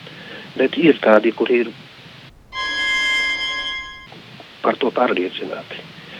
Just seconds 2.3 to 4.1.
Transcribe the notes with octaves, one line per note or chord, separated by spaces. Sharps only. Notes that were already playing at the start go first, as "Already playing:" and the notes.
C6 G#6